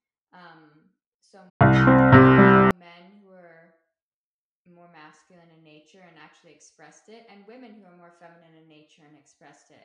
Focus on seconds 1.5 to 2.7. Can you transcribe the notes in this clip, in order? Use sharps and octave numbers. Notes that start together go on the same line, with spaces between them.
C2
C4
C3
G3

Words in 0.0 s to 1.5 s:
Um so